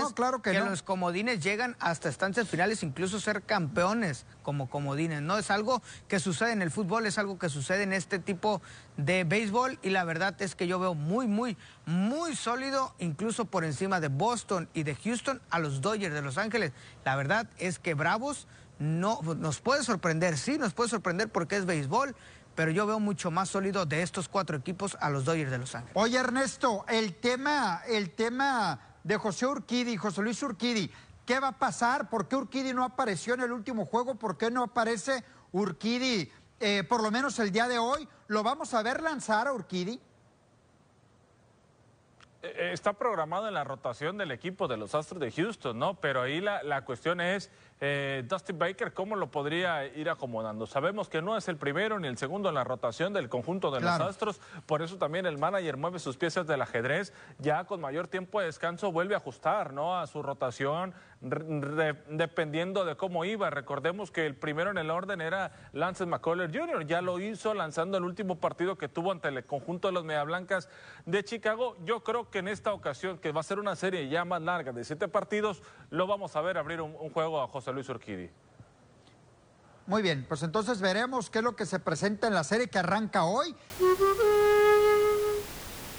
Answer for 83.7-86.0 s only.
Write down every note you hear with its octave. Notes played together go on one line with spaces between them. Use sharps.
F#4
G4
A#4
G#4